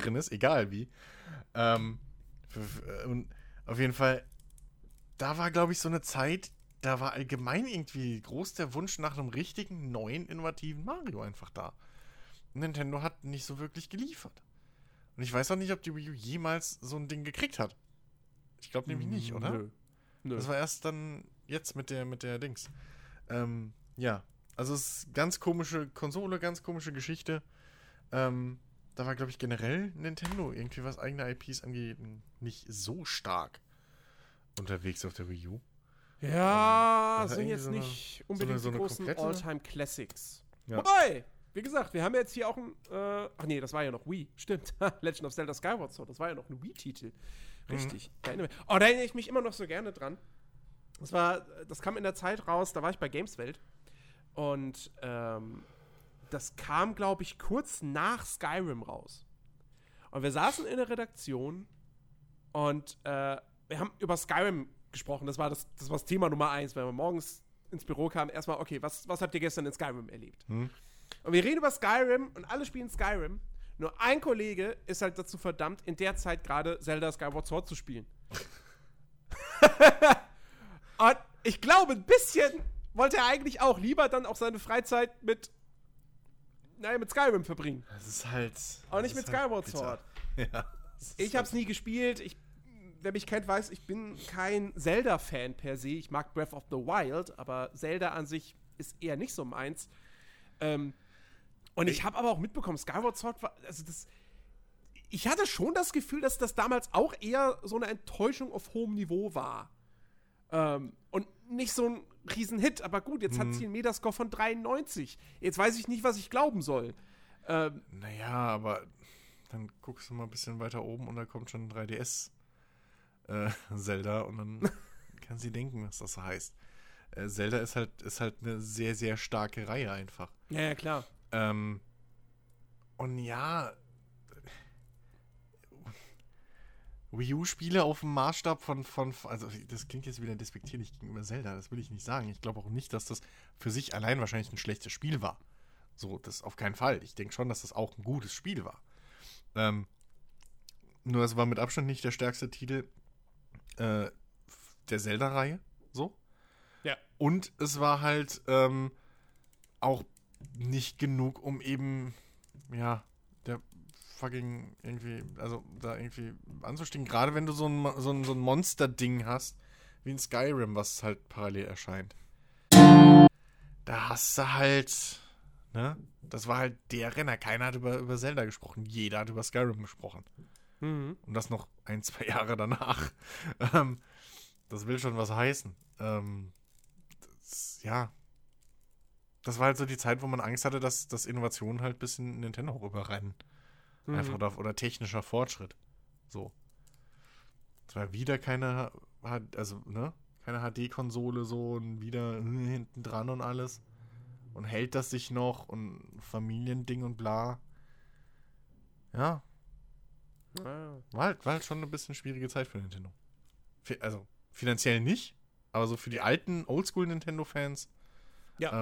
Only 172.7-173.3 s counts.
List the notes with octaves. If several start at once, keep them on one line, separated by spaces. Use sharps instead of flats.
G2 D3 F3 F4